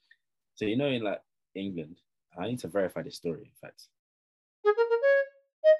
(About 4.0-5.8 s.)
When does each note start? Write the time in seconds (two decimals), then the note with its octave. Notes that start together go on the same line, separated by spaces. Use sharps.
4.64 G#4
4.76 A#4
4.89 A#4
5.01 C#5
5.64 D#5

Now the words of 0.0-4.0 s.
So you know in like England, I need to verify this story, in fact.